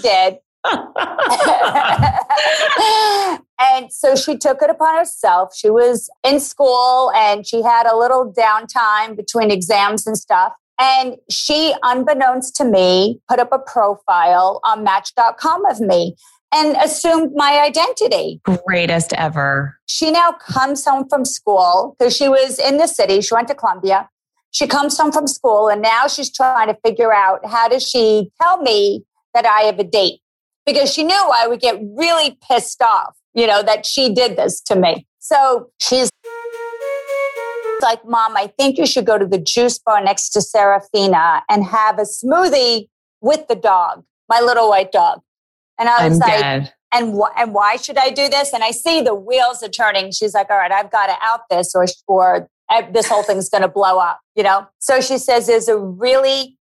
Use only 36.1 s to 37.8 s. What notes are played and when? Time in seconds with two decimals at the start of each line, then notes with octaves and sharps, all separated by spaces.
36.25 A#4
36.53 A#4
36.80 C#5
37.07 C#5
37.36 A#4
37.63 A4